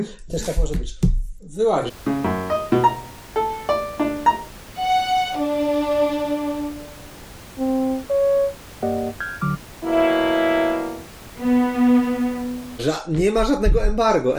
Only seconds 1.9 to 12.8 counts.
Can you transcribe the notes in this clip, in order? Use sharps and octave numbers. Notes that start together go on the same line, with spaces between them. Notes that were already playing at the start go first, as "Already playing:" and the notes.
C#3
F#2
D#5
B2
A#5
A4
D5
D4
A#5
F#5
D4
C4
C#5
G2 A#3 G4 D5 D#5 F#5
F6 G6 G#6
D2 D3 F#3 D6 F6
B2 F#3 A#3 E4
B3